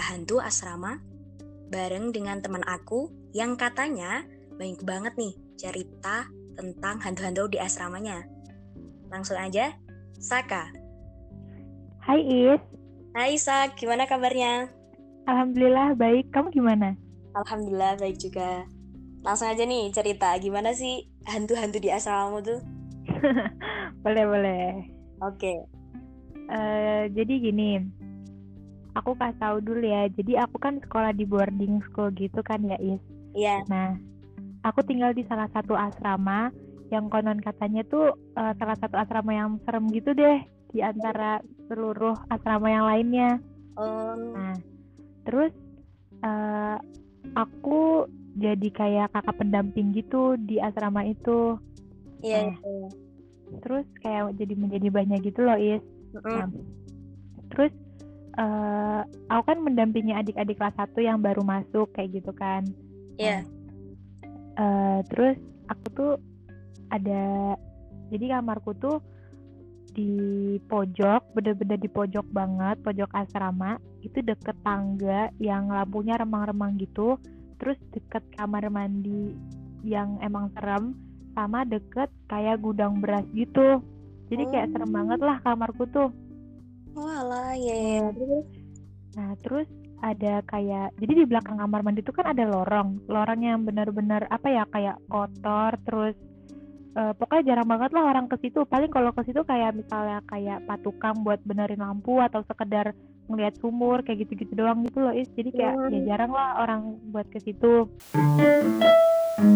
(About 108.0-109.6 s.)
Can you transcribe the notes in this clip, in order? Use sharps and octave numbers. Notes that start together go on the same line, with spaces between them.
D3
D4
A2
E5
G#2